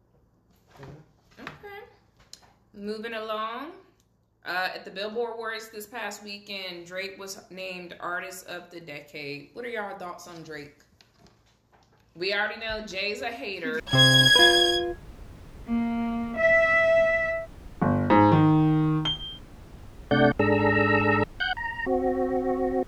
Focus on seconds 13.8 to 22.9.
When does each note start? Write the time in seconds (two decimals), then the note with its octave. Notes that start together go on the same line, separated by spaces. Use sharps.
13.93 C3 C5 G#6
14.36 F4 B4
15.69 A#3
16.38 E5
17.82 G1
18.10 G#2
18.32 D#3
19.05 G7
20.11 C3 A3 D4 D5 F#5 G6
20.39 G#2 D4 G#4 A4 A#5 E6
21.40 F#5 F#6 G6
21.57 A#5
21.86 C4 F#4